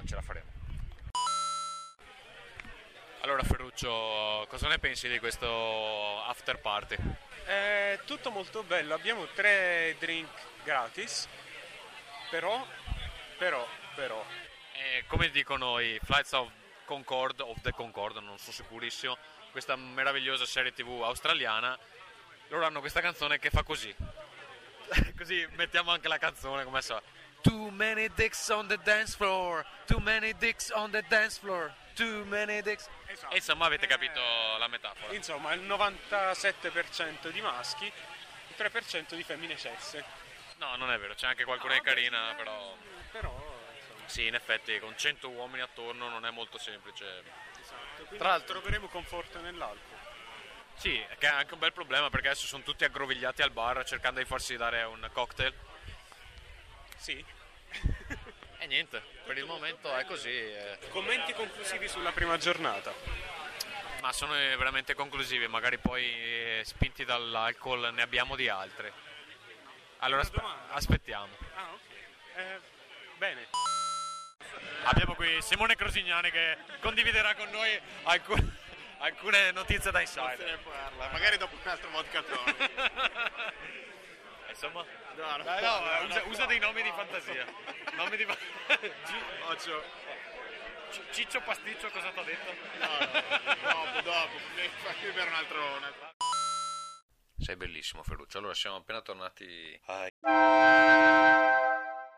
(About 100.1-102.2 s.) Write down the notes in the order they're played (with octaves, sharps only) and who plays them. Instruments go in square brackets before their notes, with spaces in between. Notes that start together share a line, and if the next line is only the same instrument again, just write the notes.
[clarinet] D#4 [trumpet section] C5 E5 G5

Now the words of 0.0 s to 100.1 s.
ce la faremo. Allora Ferruccio, cosa ne pensi di questo after party? È tutto molto bello, abbiamo tre drink gratis, però, però, però, Eh, come dicono i Flights of Concorde, of the Concorde, non sono sicurissimo, questa meravigliosa serie tv australiana, loro hanno questa canzone che fa così. così mettiamo anche la canzone, come so. Too many dicks on the dance floor, too many dicks on the dance floor, too many dicks. E insomma avete capito la metafora. insomma il 97% di maschi, il 3% di femmine cesse. No, non è vero, c'è anche qualcuna di carina, però... Però, insomma, Sì, in effetti con 100 uomini attorno non è molto semplice. esatto. Quindi Tra l'altro- troveremo conforto nell'alcol. Sì, che è anche un bel problema perché adesso sono tutti aggrovigliati al bar cercando di farsi dare un cocktail. Sì. E niente, per il momento è così. eh. Commenti conclusivi sulla prima giornata. Ma sono veramente conclusivi, magari poi eh, spinti dall'alcol ne abbiamo di altre. Allora aspe- aspettiamo. Ah, ok. Eh, bene. Abbiamo qui Simone Crosignani che condividerà con noi alcune, alcune notizie da Non se ne insider. parla, magari dopo un altro vodka. Insomma, No, no, Dai, no, no, usa, no, usa no, dei nomi di no. fantasia. Nomi di fa- Occhio. Ci- Ciccio Pasticcio cosa ti ha detto? No, no, dopo, dopo. Fa scrivere un altro... Sei bellissimo Ferruccio. Allora siamo appena tornati eh,